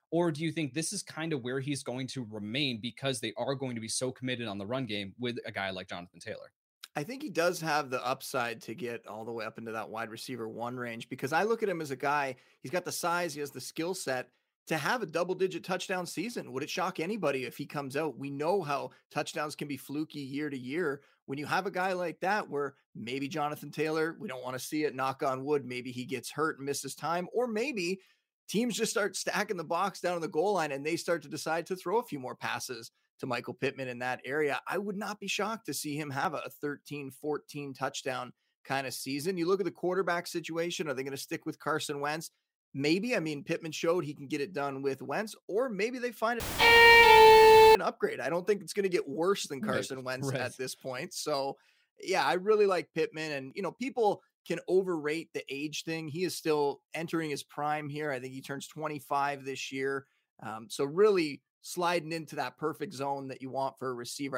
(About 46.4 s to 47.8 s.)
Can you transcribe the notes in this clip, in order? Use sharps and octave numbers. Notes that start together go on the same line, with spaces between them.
A#4
A4